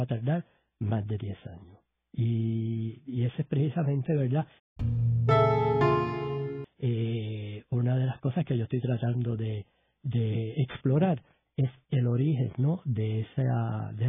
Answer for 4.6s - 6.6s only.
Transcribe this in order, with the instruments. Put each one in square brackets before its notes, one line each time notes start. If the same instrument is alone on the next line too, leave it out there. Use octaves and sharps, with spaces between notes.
[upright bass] E2 A#2
[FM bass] C#3 [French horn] G#4 [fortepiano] A4 E5
[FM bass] C#3 [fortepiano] F4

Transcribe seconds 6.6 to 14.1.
eh, una de las cosas que yo estoy tratando de, explorar es el origen, ¿no?, de, esa, de